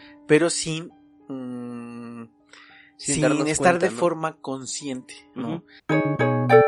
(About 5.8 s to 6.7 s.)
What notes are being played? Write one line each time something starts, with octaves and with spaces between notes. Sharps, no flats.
D#3 D#4 G#4 C#5
D3
B2 D#4 G#4 C#5
A4 D5 G5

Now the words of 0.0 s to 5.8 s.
pero sin sin, estar de forma consciente, ¿no?